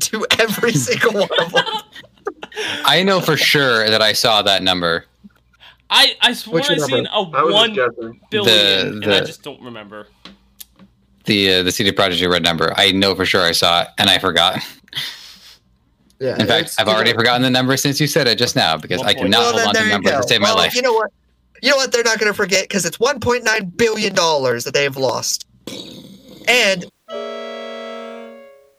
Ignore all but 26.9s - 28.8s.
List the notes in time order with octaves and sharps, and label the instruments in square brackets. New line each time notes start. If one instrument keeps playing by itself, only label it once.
[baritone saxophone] A#3 [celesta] G#4 D5 F#7 [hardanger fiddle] C#5 F5 [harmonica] E5